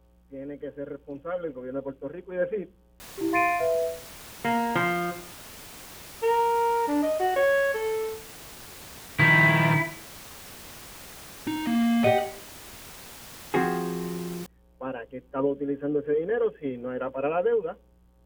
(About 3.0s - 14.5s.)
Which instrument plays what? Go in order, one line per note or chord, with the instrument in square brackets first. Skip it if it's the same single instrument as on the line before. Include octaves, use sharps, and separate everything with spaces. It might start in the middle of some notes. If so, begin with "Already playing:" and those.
[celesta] E4 G4
F5 C6 A6 C7 D7 D#7
B4 E5
[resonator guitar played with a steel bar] A#3
F3
[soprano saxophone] A#4
D4
D#5
F#4
C#5
A4
[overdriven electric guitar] D#3 F3 [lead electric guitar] E4
[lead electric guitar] D#4
A#3
[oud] G4 D#5 [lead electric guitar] F#5
[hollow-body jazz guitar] F3 C4 F#4 G#4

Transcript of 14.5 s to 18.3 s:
para qué estaba utilizando ese dinero si no era para la deuda